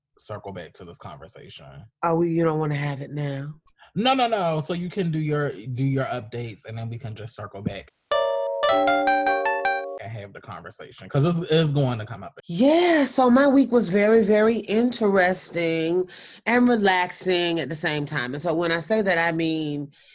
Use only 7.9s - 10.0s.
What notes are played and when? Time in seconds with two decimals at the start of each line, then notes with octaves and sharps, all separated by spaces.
8.11 A#4 C#5 D5 E5 A#5
8.64 D5
8.69 D4 G4 C#5 E5 G5
8.87 F5
9.07 G5
9.26 G4 A#4 C#5 F5 G5 C#6
9.46 A5
9.65 G5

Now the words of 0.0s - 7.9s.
circle back to this conversation. Oh, well, you don't want to have it now. No, no, no. So you can do your do your updates, and then we can just circle back